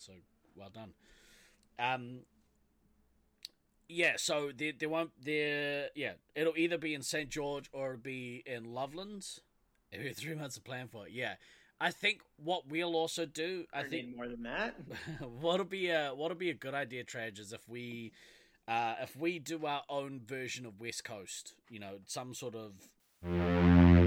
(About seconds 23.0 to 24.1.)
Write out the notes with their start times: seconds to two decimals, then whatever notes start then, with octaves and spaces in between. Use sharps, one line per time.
23.21 F2